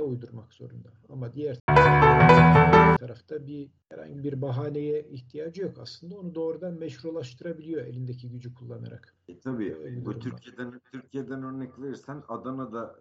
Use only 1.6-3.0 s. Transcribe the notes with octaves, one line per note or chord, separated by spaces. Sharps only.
D2
B4
D2
B2 A4
E2
B4
E2
E2 A4
G3 A4